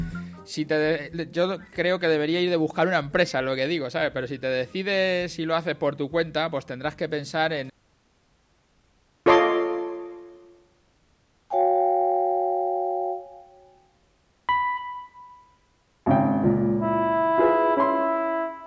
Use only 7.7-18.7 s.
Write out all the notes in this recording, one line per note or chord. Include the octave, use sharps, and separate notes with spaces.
F4 A4 C#5 D#5 C6 D6
F#4 C#5 F5 G5 G#5
B5
G#1 C#3 G5
C#2 A#2
E4
F4 G#4 B4
C#4 E4 C6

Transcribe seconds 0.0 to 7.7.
Si te yo creo que debería ir de buscar una empresa, lo que digo, ¿sabes? Pero si te decides si lo haces por tu cuenta, pues tendrás que pensar en,